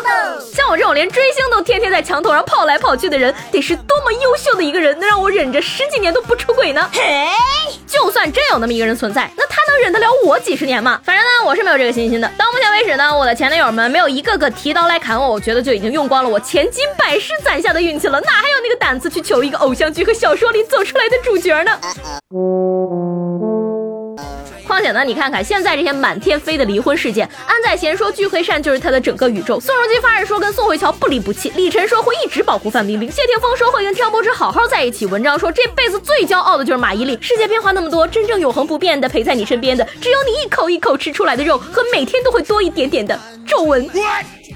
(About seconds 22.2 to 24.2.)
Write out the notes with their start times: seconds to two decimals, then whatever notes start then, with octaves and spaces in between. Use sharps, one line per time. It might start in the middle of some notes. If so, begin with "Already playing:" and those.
22.33 F#3
22.88 F3
23.40 A3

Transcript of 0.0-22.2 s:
像我这种连追星都天天在墙头上跑来跑去的人，得是多么优秀的一个人，能让我忍着十几年都不出轨呢？嘿就算真有那么一个人存在，那他能忍得了我几十年吗？反正呢，我是没有这个信心的。到目前为止呢，我的前男友们没有一个个提刀来砍我，我觉得就已经用光了我千金百世攒下的运气了，哪还有那个胆子去求一个偶像剧和小说里走出来的主角呢？